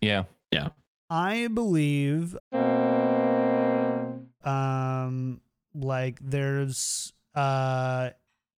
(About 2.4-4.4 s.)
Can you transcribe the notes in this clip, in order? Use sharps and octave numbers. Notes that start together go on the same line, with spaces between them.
B2 A#3 C4